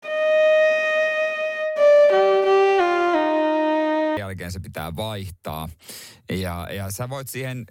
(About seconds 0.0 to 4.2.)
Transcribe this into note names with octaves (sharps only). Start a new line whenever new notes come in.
D#5
D5
G4
G4
F4
D#4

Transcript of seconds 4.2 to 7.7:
jälkeen se pitää vaihtaa. Ja, ja sä voit siihen,